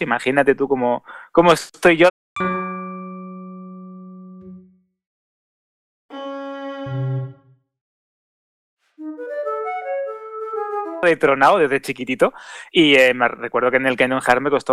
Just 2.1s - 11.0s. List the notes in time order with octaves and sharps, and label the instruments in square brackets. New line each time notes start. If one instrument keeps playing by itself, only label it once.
[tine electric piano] F#3 D6
[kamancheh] C#4
[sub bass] C3
[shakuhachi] D#4
B4
D5
A4
F#5
C#5
A4
A4
G#4
G#4
E4